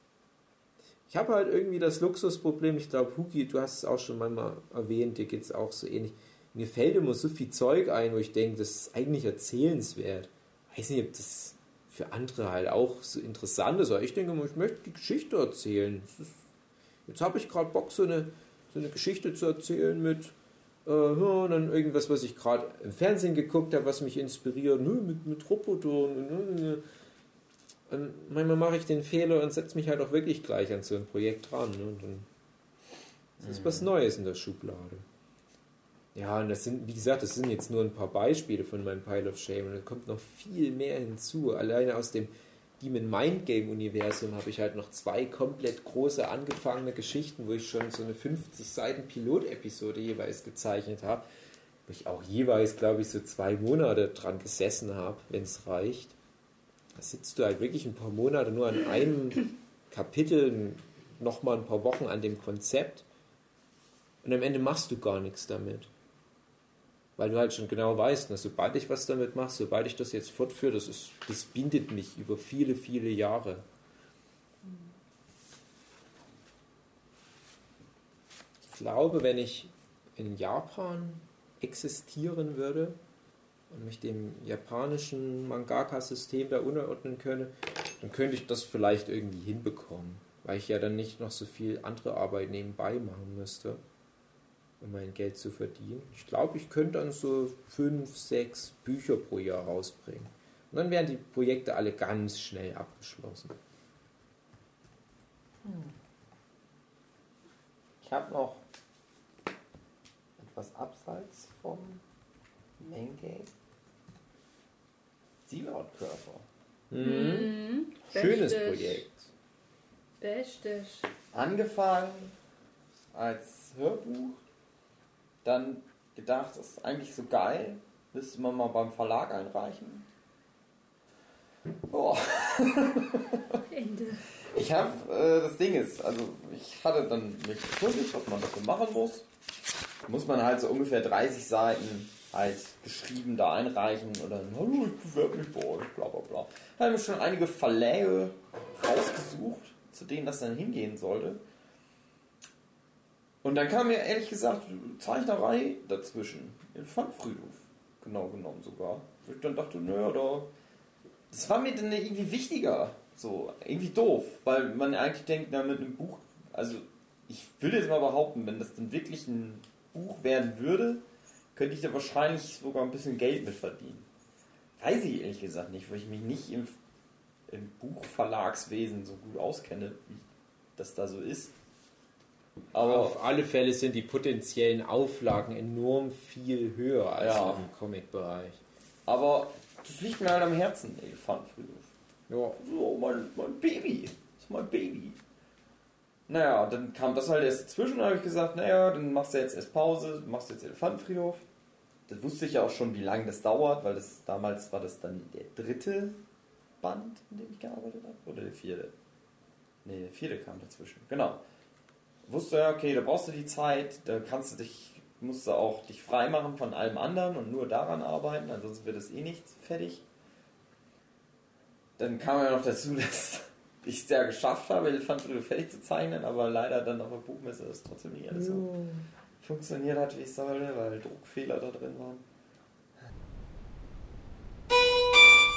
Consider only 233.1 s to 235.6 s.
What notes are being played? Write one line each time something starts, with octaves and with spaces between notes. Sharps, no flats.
B4
D6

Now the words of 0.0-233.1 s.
Ich habe halt irgendwie das Luxusproblem, ich glaube, Huki, du hast es auch schon manchmal erwähnt, dir geht es auch so ähnlich. Mir fällt immer so viel Zeug ein, wo ich denke, das ist eigentlich erzählenswert weiß nicht, ob das für andere halt auch so interessant ist, aber ich denke mal, ich möchte die Geschichte erzählen. Ist, jetzt habe ich gerade Bock, so eine, so eine Geschichte zu erzählen mit äh, ja, dann irgendwas, was ich gerade im Fernsehen geguckt habe, was mich inspiriert, nö, mit, mit Robotern. Und manchmal mache ich den Fehler und setze mich halt auch wirklich gleich an so ein Projekt dran. Ne? Und dann das ist was mhm. Neues in der Schublade. Ja, und das sind, wie gesagt, das sind jetzt nur ein paar Beispiele von meinem Pile of Shame und da kommt noch viel mehr hinzu. Alleine aus dem Demon Mind Game Universum habe ich halt noch zwei komplett große angefangene Geschichten, wo ich schon so eine 50 Seiten Pilot-Episode jeweils gezeichnet habe, wo ich auch jeweils, glaube ich, so zwei Monate dran gesessen habe, wenn es reicht. Da sitzt du halt wirklich ein paar Monate nur an einem Kapitel, nochmal ein paar Wochen an dem Konzept und am Ende machst du gar nichts damit. Weil du halt schon genau weißt, dass sobald ich was damit mache, sobald ich das jetzt fortführe, das, ist, das bindet mich über viele, viele Jahre. Ich glaube, wenn ich in Japan existieren würde und mich dem japanischen Mangaka-System da unterordnen könnte, dann könnte ich das vielleicht irgendwie hinbekommen, weil ich ja dann nicht noch so viel andere Arbeit nebenbei machen müsste, um mein Geld zu verdienen. Ich glaube, ich könnte dann so fünf, sechs Bücher pro Jahr rausbringen. Und dann wären die Projekte alle ganz schnell abgeschlossen. Ich habe noch etwas abseits vom Main Game. Sealord-Körper. Mhm. Schönes Bestes. Projekt. Bestes. Angefangen als Hörbuch, dann gedacht, das ist eigentlich so geil, müsste man mal beim Verlag einreichen. Boah. Ende. Ich habe, äh, das Ding ist, also ich hatte dann mich erkundigt, was man dafür machen muss. Muss man halt so ungefähr 30 Seiten halt geschrieben da einreichen und dann, hallo, ich bewerbe mich bei euch, bla bla bla. Da haben wir schon einige Verläge rausgesucht, zu denen das dann hingehen sollte. Und dann kam mir ehrlich gesagt Zeichnerei dazwischen. Elefantfriedhof, genau genommen sogar. Wo ich dann dachte, naja, da. Das war mir dann irgendwie wichtiger. So, irgendwie doof, weil man eigentlich denkt, na, mit einem Buch, also ich würde jetzt mal behaupten, wenn das dann wirklich ein Buch werden würde, könnte ich da wahrscheinlich sogar ein bisschen Geld mit verdienen. Weiß ich ehrlich gesagt nicht, weil ich mich nicht im, im Buchverlagswesen so gut auskenne, wie das da so ist. Aber Auf alle Fälle sind die potenziellen Auflagen enorm viel höher als Ja. im Comic-Bereich. Aber das liegt mir halt am Herzen, Elefantfriedhof. Ja. So, mein, mein Baby. Das ist mein Baby. Naja, dann kam das halt erst dazwischen, da habe ich gesagt, naja, dann machst du jetzt erst Pause, machst jetzt Elefantenfriedhof. Das wusste ich ja auch schon, wie lange das dauert, weil das damals war das dann der dritte Band, in dem ich gearbeitet habe. Oder der vierte. Nee, der vierte kam dazwischen. Genau. Wusste ja, okay, da brauchst du die Zeit, da kannst du dich, musst du auch dich freimachen von allem anderen und nur daran arbeiten, ansonsten wird das eh nichts fertig. Dann kam ja noch dazu, dass ich es ja geschafft habe, Elefantfriedhof fertig zu zeichnen, aber leider dann auf der Buchmesse das trotzdem nicht alles so funktioniert hat, wie es sollte, weil Druckfehler da drin waren.